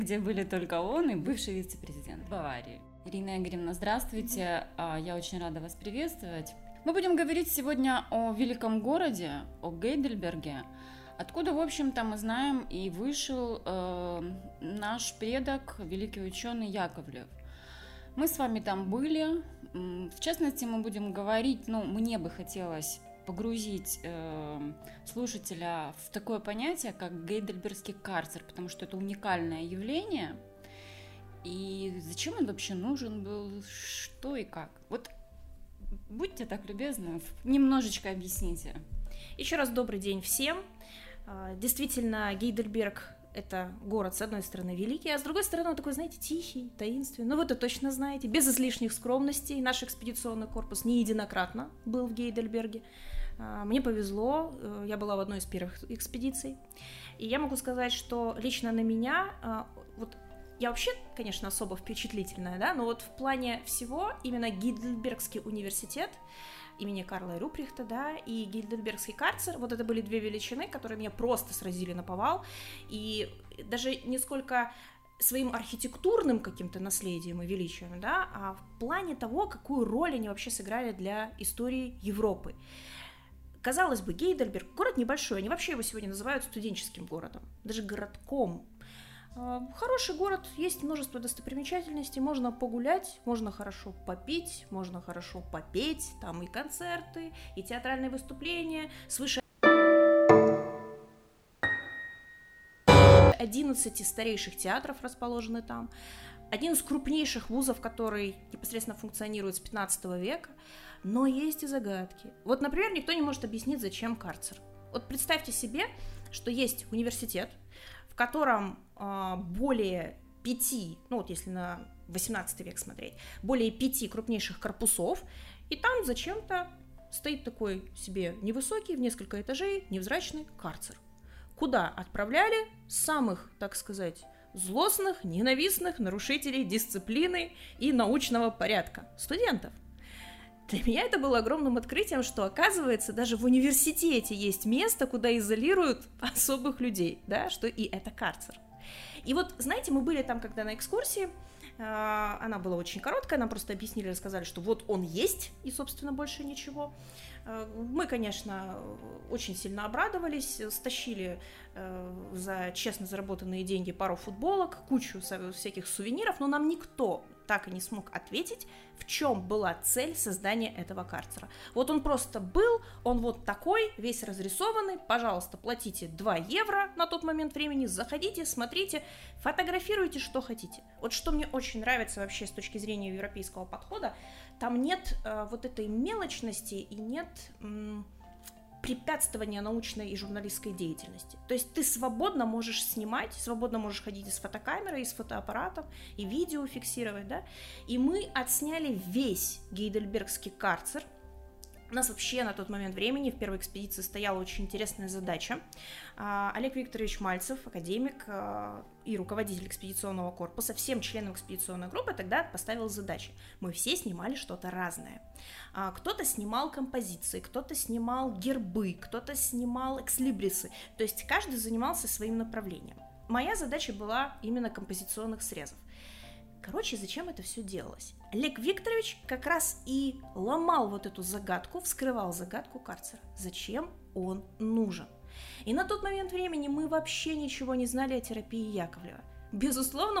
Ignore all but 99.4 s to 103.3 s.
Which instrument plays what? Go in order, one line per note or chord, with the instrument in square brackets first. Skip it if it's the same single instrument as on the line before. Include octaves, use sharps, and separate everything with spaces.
[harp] E4 D5
[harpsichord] A2
[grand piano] A#6
[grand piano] D1 B4 D7 [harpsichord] G2 C#3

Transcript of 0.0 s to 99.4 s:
где были только он и бывший вице-президент Баварии. Ирина Игоревна, здравствуйте. А, я очень рада вас приветствовать. Мы будем говорить сегодня о великом городе, о Гейдельберге, откуда, в общем-то, мы знаем и вышел э, наш предок, великий ученый Яковлев. Мы с вами там были. В частности, мы будем говорить, ну, мне бы хотелось погрузить э, слушателя в такое понятие, как гейдельбергский карцер, потому что это уникальное явление. И зачем он вообще нужен был, что и как? Вот Будьте так любезны, немножечко объясните. Еще раз добрый день всем. А, действительно, Гейдельберг это город, с одной стороны, великий, а с другой стороны, он такой, знаете, тихий, таинственный. Ну, вы это точно знаете, без излишних скромностей. Наш экспедиционный корпус неединократно был в Гейдельберге. А, мне повезло, э, я была в одной из первых экспедиций. И я могу сказать, что лично на меня а, вот я вообще, конечно, особо впечатлительная, да, но вот в плане всего именно Гильдельбергский университет имени Карла Руприхта, да, и Гильдельбергский карцер, вот это были две величины, которые меня просто сразили на повал, и даже не сколько своим архитектурным каким-то наследием и величием, да, а в плане того, какую роль они вообще сыграли для истории Европы. Казалось бы, Гейдельберг город небольшой, они вообще его сегодня называют студенческим городом, даже городком, хороший город, есть множество достопримечательностей, можно погулять, можно хорошо попить, можно хорошо попеть, там и концерты, и театральные выступления, свыше